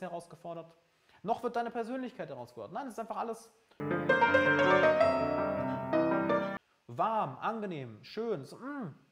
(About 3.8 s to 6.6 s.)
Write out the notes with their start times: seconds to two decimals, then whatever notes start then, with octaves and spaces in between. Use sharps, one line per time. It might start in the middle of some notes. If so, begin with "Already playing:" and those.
Already playing: G2 D3 G#3
3.91 F3
4.09 A#3 C5
4.21 A#4
4.28 G2
4.34 C5
4.45 D3 C5
4.59 C#5
4.64 F#3
4.70 D5
4.83 A#3 D#5
5.00 F2 E5
5.20 D3
5.38 G3
5.56 C3
5.74 C3
5.93 E3 D#5
6.11 G3
6.29 A#3 D5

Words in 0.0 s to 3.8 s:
herausgefordert, noch wird deine Persönlichkeit herausgefordert. Nein, es ist einfach alles